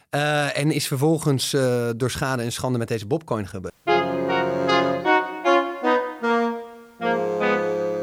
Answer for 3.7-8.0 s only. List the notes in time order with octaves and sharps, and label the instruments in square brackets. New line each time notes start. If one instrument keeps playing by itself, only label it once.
[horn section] F#2 C#3 F3 F4 G#4
F#4 A#4
F4 G#4
D#4 F#4
C#4 F4
B3 D#4
A#3
G#2 F3 A#3
G#3 B3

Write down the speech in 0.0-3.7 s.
en is vervolgens door schade en schande met deze Bobcoin